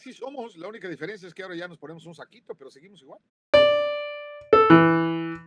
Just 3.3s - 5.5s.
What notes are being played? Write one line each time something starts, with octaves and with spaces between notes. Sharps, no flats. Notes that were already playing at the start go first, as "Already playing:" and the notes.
D5
A4
E3